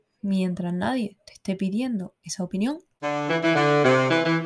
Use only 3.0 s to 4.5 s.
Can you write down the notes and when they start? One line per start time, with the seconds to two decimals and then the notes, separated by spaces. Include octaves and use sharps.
3.02 D3
3.30 E3
3.44 E3
3.56 D3
3.83 C3
4.10 E3
4.26 E3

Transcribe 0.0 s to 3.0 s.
mientras nadie te esté pidiendo esa opinión,